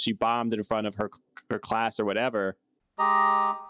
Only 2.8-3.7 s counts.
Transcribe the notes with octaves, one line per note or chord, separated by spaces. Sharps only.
G#3 G4 D#5 A#5